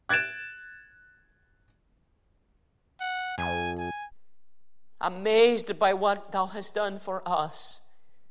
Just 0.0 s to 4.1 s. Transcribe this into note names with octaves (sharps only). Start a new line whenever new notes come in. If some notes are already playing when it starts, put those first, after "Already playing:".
F#6 G#6 A6 D7 E7
F#5
F2 G#5
G#5